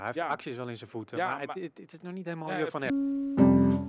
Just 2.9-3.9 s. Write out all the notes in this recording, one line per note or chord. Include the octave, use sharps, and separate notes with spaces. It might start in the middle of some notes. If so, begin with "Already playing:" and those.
Already playing: C#4
F2 C3 G3